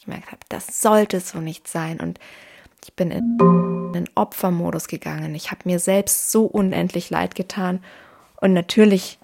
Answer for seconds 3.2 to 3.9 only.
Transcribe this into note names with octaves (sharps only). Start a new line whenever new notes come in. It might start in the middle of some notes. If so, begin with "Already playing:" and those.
Already playing: A#3
F3 G4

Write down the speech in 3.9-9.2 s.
den Opfermodus gegangen. Ich habe mir selbst so unendlich leid getan. Und natürlich